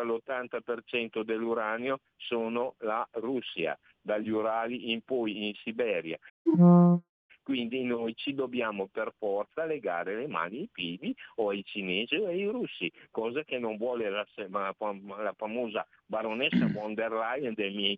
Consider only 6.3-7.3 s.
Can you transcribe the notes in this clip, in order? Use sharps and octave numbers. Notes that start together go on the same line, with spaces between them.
E4
D#4
F3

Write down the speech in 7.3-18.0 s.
Quindi noi ci dobbiamo per forza legare le mani ai piedi o ai cinesi o ai russi, cosa che non vuole la, la, famosa baronessa von der Leyen dei miei